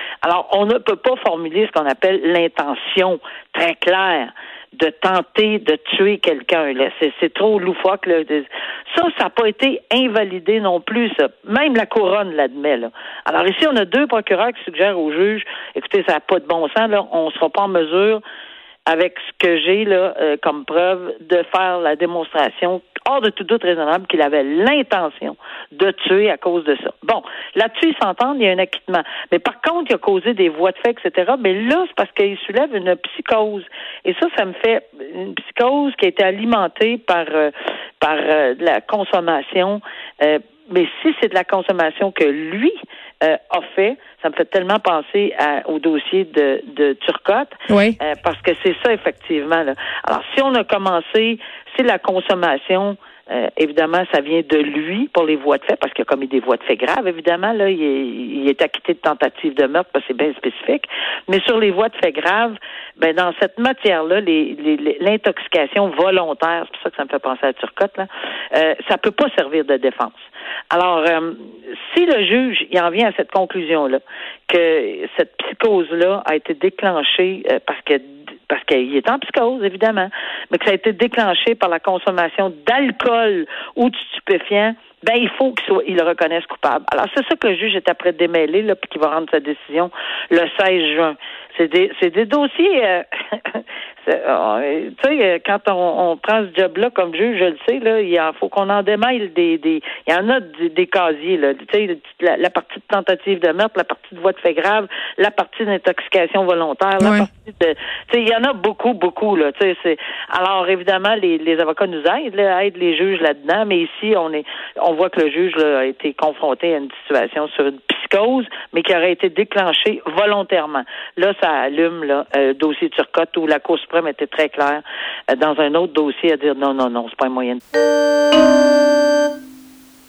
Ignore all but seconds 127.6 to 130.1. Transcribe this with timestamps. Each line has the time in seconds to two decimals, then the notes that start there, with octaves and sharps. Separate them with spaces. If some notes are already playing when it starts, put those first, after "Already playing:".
127.74 D4 A#4 G6
128.32 C4 D#4 D#5